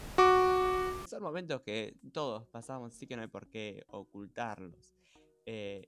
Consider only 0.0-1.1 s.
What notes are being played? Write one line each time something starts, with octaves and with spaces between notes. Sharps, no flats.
F#4 D6